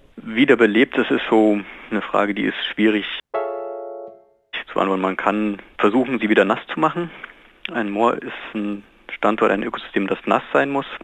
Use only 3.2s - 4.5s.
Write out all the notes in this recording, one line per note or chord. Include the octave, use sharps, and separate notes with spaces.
F4 G#4 A4 C#5 E5 F5